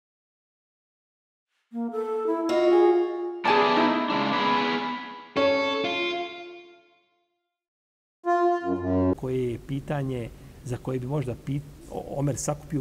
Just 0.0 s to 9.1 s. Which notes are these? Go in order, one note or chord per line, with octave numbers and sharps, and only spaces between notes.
A#3
A4
E4
F4 F#4 D#5
G#4
A3 B3 G#4 D5 G#5 A5
D#4 E4
C#3 G#3 D4
B3 G#4 B4
C#4 A4
F4
F4
F4
F#2
F#2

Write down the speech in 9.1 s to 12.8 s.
koje je pitanje za koje bi možda pit, Omer sakupio